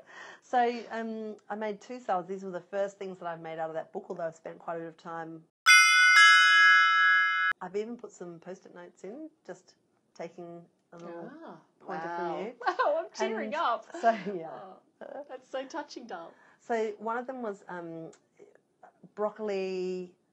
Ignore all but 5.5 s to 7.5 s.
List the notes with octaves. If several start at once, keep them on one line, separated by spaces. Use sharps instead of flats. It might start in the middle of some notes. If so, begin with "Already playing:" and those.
E6 F#6 C7 D#7
E6 G#6